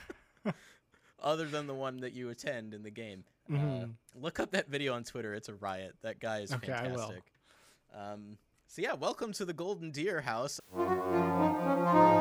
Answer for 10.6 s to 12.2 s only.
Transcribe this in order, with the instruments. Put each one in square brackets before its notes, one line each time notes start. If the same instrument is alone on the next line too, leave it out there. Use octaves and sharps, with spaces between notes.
[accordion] F#2
F4
F#4
F#2
F3 F4
F3
D#4
F3
C#4
F3
F4
G#2 D#4